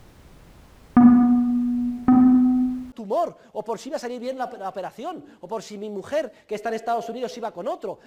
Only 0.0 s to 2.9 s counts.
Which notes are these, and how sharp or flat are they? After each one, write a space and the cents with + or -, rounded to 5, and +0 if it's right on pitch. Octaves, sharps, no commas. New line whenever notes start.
B3 -25
B3 +40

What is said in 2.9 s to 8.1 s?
tumor, o por si iba a salir bien la, operación, o por si mi mujer, que está en Estados Unidos, iba con otro.